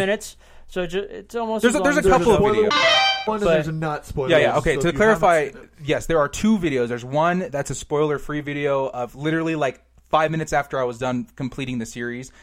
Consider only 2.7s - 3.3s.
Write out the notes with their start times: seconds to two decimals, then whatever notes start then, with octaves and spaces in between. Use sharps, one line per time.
2.71 D4
2.77 C5
2.82 E5
2.88 D#5
2.94 G5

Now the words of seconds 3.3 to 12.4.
one and But- there's a not spoiler. Yeah, yeah. one. Okay, So to if you haven't clarify, seen it- yes, there are two videos. There's one that's a spoiler-free video of literally like five minutes after I was done completing the series.